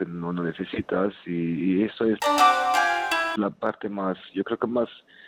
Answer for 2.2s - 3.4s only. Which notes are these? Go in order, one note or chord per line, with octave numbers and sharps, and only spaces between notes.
D4 D5 A#5
C4 F#4 D6
F4 G4 F5 G#5
E4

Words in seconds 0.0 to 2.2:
no, necesitas y, eso es